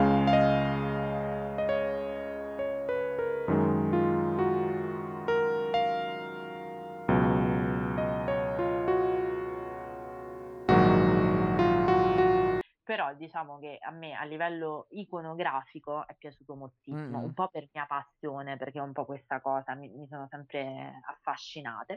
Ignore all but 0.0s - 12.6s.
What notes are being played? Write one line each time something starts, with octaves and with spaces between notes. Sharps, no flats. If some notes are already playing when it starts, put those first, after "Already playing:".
Already playing: C#2 C#3 G#3 F5
F5
D#5
D#5
C#5
C#5
B4
A#4
F#2 D#3 G#3
F4
F#4
A#4
F5
C#2 B2 F#3
D#5
C#5
F4
F#4
A#1 G#2 D#3 F#3 F#4
F4
F#4
F#4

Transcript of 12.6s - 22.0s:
però diciamo che a me a livello iconografico è piaciuto moltissimo, mm. un po' per mia passione, perché un po' questa cosa mi, mi, sono sempre affascinate,